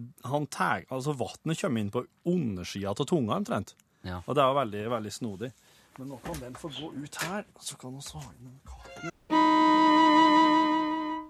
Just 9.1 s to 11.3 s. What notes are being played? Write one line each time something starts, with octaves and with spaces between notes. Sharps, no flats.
D#4 B5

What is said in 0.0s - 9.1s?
han tar Altså, vannet kommer inn på undersida av tunga, omtrent. Ja. Og det er jo veldig, veldig snodig. Men nå kan den få gå ut her, så kan vi ha inn den katten